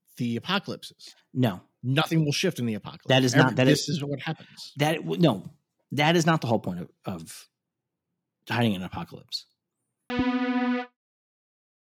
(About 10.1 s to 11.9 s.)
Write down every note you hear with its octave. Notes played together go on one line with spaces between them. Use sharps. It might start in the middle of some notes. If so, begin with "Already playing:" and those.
Already playing: B3
C4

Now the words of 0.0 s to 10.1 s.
the apocalypses. No, Nothing will shift in the apocalypse. That is not- that this is- is what happens. That no, that is not the whole point of, of hiding in an apocalypse.